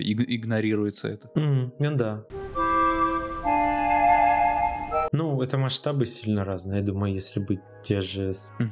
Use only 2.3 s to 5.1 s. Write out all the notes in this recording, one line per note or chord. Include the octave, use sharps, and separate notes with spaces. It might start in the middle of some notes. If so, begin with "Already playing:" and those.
G4
E4 C5 D6
D4 F5 G#5 A5
A#4 D#5 G5 E6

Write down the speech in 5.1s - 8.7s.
Ну, это масштабы сильно разные. Я думаю, если бы те же mm-hmm.